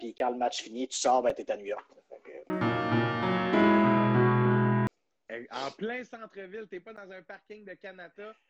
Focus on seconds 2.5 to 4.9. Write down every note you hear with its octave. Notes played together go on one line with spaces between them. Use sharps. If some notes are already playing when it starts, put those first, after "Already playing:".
Already playing: F#3 D#4
A#2
A#2
F#3
G#3 E4
B2
B2 F#4
G#3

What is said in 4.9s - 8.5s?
En plein centre-ville, tu n'es pas dans un parking de Canada.